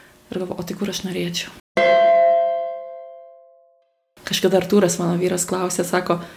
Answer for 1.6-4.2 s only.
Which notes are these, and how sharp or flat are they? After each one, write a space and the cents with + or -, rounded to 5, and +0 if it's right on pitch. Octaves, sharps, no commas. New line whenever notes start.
C5 +0 E5 +40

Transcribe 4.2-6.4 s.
Kažkada Artūras, mano vyras, klausė, sako,